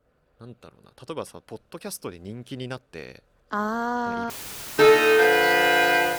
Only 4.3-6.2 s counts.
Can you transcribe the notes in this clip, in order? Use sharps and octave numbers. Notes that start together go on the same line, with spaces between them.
A#2 D#4 A4
D3 F3 B4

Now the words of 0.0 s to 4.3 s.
なんだろうな例えばさポッドキャストで人気になってああ。